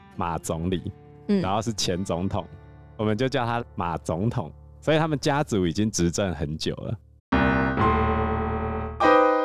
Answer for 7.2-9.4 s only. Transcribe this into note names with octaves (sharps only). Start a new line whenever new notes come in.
C2 A#2
D#1 A2 C6
D#4 B4 C5 D#5 G5 D6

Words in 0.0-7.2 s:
马总理，嗯，然后是前总统，我们就叫他马总统。所以他们家族已经执政很久了。